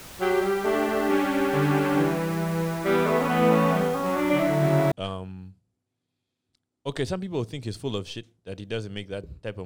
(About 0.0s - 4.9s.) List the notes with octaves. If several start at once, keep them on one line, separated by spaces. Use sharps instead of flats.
F#3 G4
G3
A3 D4
A3
G3 C#4
D3
E3
G3 B3
A3
C#4
A3 B3
C#4
G3 B3
C#4
F#3
D4
D3 D4
E4
C#3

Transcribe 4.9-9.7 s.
Um, okay, some people think he's full of shit that he doesn't make that type of